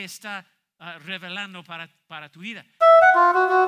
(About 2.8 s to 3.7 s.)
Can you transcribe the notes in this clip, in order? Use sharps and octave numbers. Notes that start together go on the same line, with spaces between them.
E5
F#5
F4
F#4
F#4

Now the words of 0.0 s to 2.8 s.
está ah, revelando para, para tu vida.